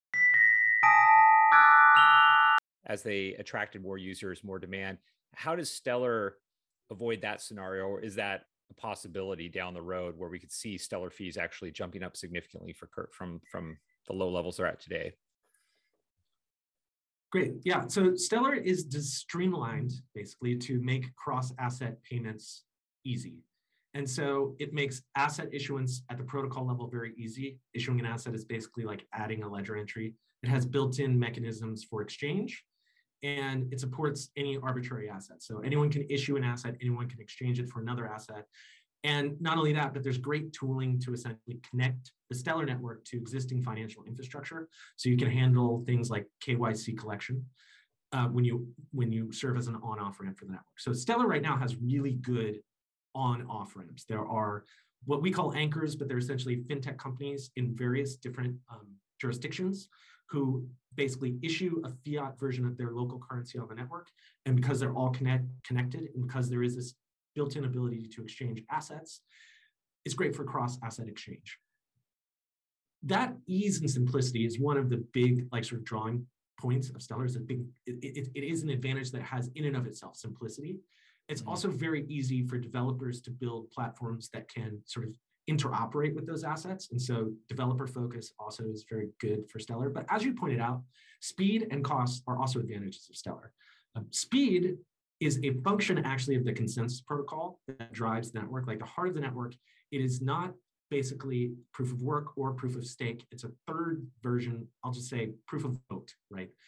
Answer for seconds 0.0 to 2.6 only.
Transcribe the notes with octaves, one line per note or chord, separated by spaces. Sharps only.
B6
A#6
G#5 A5 D#6 A#6 D7
D6 E6 F#6 G#6 A6 D7
E6 F7 G7